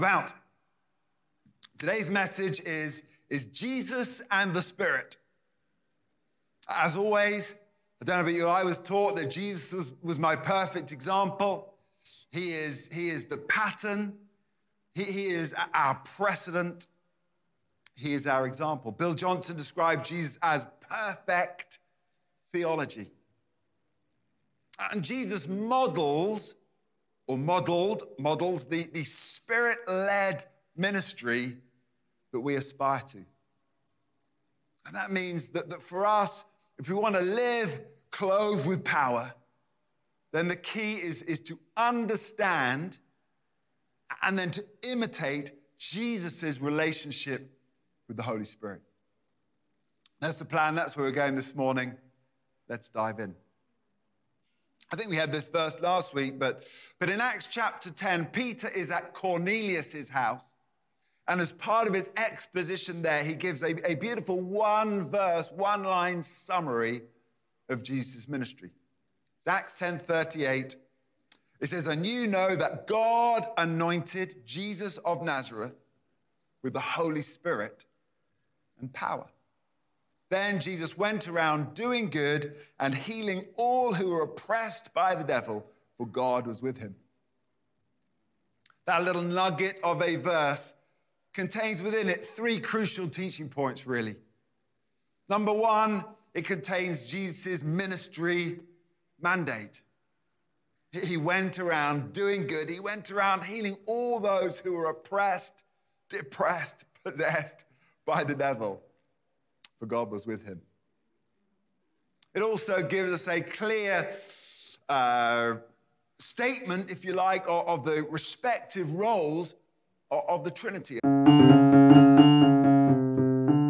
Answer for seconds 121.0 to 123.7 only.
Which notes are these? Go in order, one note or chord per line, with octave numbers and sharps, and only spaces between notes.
C#3
D3
C3
C#3
C#3
D3
C#3
D3
C#3
C#3
C3
C3
D3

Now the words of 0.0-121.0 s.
about. Today's message is, is Jesus and the Spirit. As always, I don't know about you, I was taught that Jesus was, was my perfect example. He is, he is the pattern, he, he is our precedent, he is our example. Bill Johnson described Jesus as perfect theology. And Jesus models or modeled, models the, the spirit led ministry that we aspire to. And that means that, that for us, if we want to live clothed with power, then the key is, is to understand and then to imitate Jesus' relationship with the Holy Spirit. That's the plan. That's where we're going this morning. Let's dive in. I think we had this verse last week, but, but in Acts chapter 10, Peter is at Cornelius' house. And as part of his exposition there, he gives a, a beautiful one verse, one line summary of Jesus' ministry. It's Acts 10 38. It says, And you know that God anointed Jesus of Nazareth with the Holy Spirit and power then Jesus went around doing good and healing all who were oppressed by the devil, for God was with him. That little nugget of a verse contains within it three crucial teaching points, really. Number one, it contains Jesus' ministry mandate. He went around doing good, he went around healing all those who were oppressed, depressed, possessed by the devil for God was with him. It also gives us a clear uh, statement, if you like, of, the respective roles of, of the Trinity,